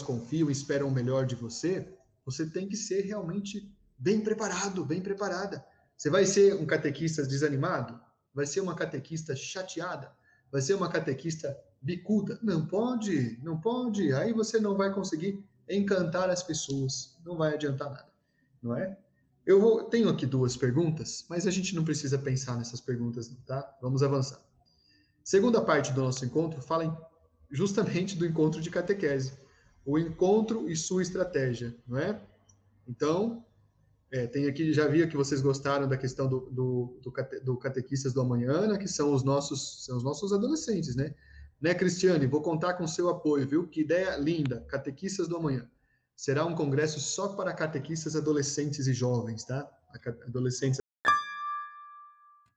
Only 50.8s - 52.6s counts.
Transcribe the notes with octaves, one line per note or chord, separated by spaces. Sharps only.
D6 G#6 A6